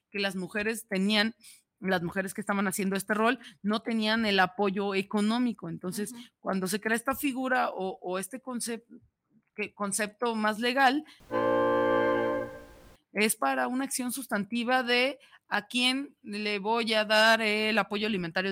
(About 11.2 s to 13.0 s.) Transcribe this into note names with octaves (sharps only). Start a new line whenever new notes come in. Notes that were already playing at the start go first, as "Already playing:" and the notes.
A#2 D4 C5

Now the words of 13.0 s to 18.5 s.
es para una acción sustantiva de a quién le voy a dar el apoyo alimentario